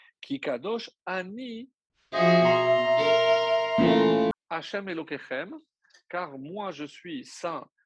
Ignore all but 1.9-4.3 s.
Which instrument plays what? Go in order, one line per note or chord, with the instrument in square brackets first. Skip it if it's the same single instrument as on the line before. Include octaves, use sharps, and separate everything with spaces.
[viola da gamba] F3 F#4 G#4 [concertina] C5 D#5 [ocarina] E5
[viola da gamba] B2 [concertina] A#5 C6
[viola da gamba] A#4
[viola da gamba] E3 A3 [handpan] A#3 C#4 F4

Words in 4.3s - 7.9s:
Hashem Elokechem, car moi je suis saint,